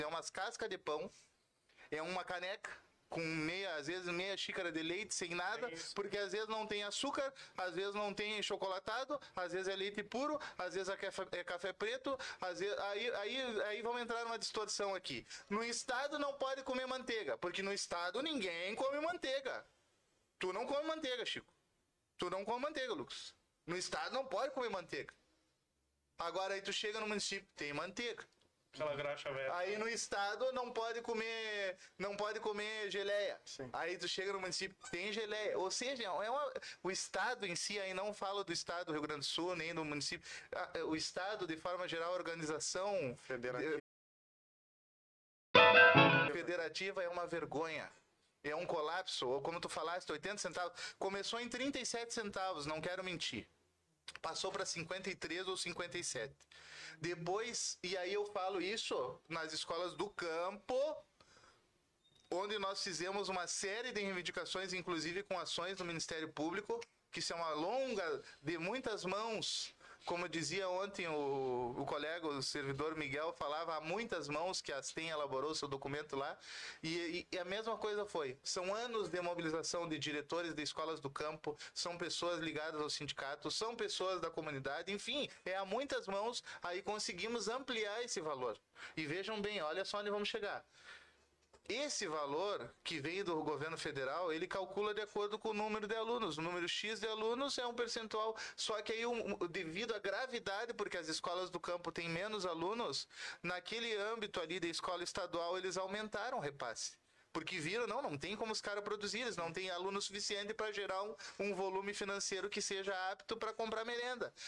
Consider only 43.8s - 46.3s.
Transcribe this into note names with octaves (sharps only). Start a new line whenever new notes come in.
B4 C#5 D#5 E5 A5
B4 E5 F5 G6
C#3 E3 A4 C#5
B4 F#6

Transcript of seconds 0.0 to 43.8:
É umas cascas de pão é uma caneca com meia, às vezes meia xícara de leite sem nada, porque às vezes não tem açúcar, às vezes não tem chocolatado, às vezes é leite puro, às vezes é café, é café preto, às vezes aí, aí, aí vamos entrar numa distorção aqui. No estado não pode comer manteiga, porque no estado ninguém come manteiga. Tu não come manteiga, Chico. Tu não come manteiga, Lucas. No estado não pode comer manteiga. Agora aí tu chega no município, tem manteiga. Aquela graxa velha. Aí no estado não pode comer, não pode comer geleia. Aí tu chega no município, tem geleia. Ou seja, é uma, o estado em si, aí não falo do estado do Rio Grande do Sul, nem do município. Ah, O estado, de forma geral, a organização Federativa.